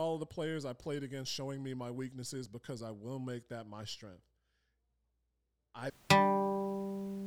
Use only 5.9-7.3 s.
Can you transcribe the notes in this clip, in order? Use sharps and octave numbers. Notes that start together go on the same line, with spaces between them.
G3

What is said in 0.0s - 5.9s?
all of the players I played against showing me my weaknesses because I will make that my strength. I